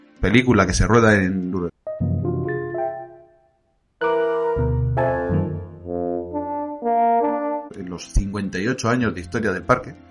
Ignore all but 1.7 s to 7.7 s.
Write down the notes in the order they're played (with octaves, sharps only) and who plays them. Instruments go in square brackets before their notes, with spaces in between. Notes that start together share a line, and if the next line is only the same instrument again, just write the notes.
[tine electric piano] D#5
F#2 C3 E3 F3 A#3
C3 E3 D4 F4 F#4
F4 G#4 A6
E5 G5
[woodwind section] E3 A#4 [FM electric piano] D6 F#6
[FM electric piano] D2 B2
[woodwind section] F2 [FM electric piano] E5 G#5 A5
[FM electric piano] F#2 D#3 A#3
[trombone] F2
D4
A#3
D4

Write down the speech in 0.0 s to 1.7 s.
película que se rueda en,